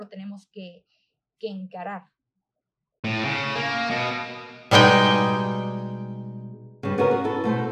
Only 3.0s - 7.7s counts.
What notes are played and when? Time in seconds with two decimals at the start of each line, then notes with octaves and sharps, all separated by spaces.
3.04 A2
3.25 C#3
3.56 A#3
3.91 B2
4.71 B2 G3 G#3 D#4 G5
6.83 G2 C#3
6.98 B3 C#4 F#4 G#4 A#4
7.11 F#4
7.24 E4 A4
7.44 B2 A3 C5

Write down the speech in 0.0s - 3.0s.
lo tenemos que, que encarar.